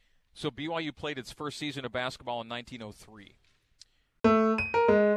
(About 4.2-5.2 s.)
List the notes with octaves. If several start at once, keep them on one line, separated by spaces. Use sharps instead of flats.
A3
D#7
A#4
G#3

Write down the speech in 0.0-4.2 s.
So BYU played its first season of basketball in 1903.